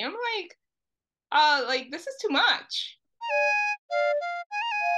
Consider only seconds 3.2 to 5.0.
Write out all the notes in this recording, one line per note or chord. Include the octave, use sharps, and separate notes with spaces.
A#5
D5 G#5
D5 F5
F5
G#5
A#5
G#5
F5